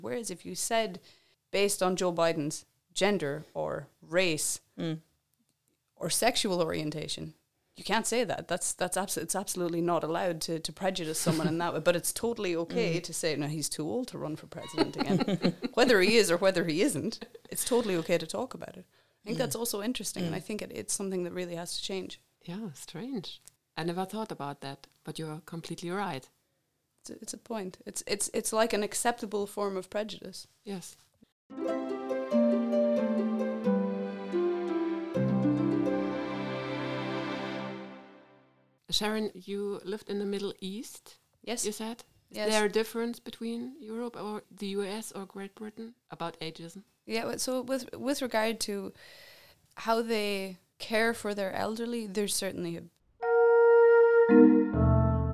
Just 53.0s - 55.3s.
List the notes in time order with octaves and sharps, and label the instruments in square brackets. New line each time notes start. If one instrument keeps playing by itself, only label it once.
[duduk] A#4 [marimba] F#5
[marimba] G#3 B3 D#4
[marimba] D#2 B2 E3 [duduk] A3